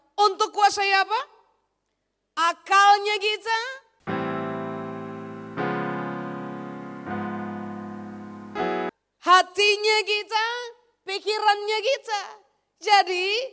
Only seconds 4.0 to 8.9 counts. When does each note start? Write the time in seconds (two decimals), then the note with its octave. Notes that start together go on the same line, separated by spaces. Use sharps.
4.07 A2 E3 G3 C4 E4
5.57 C#3 F3 G#3 B3
7.06 G#2 F3 G#3 B3
8.55 F#3 B3 E4 G#4